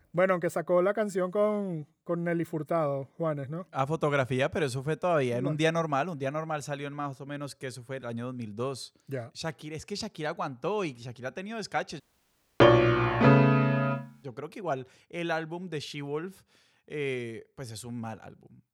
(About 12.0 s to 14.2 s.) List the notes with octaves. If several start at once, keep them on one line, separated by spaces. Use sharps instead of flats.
B1 A#2 C#5 D5 G7
C#3 A3 B3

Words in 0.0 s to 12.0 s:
Bueno, aunque sacó la canción con, con Nelly Furtado, Juanes, ¿no? A fotografía, pero eso fue todavía en No. un día normal. Un día normal salió en más o menos que eso fue el año 2002. Ya. Shakira, es que Shakira aguantó y Shakira ha tenido descaches.